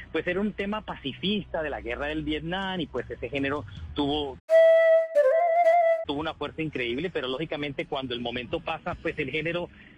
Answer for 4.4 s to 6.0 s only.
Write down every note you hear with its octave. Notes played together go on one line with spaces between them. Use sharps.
E5
D5
C5
E5
F5
E5
F5
E5
F5
E5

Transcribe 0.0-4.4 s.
pues era un tema pacifista de la guerra del Vietnam y pues ese género tuvo,